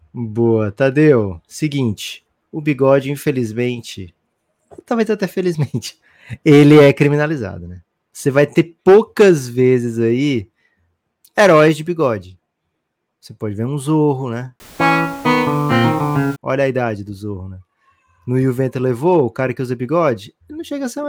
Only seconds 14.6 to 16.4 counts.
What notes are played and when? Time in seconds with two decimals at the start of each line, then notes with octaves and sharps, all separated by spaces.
14.80 E3 C#4
15.25 D#3 B3
15.47 D3
15.70 A#2 C4
15.84 D#3
16.00 D3
16.16 C#3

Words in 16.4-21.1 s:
Olha a idade do Zorro, né? No o Vento Levou, o cara que usa bigode, ele não chega a ser um